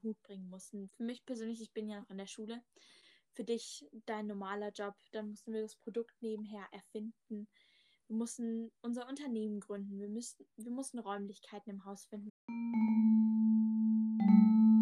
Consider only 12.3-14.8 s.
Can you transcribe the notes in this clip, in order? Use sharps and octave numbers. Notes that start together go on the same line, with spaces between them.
A#3
A3
A#3
A3
G3
A3